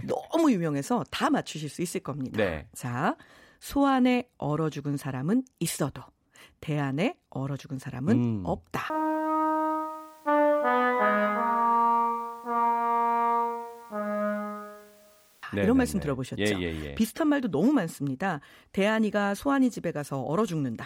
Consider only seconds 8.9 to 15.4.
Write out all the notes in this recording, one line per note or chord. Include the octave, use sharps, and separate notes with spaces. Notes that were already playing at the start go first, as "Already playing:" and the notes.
Already playing: D#4
D4
B3
G#3
A#3
A#3
G#3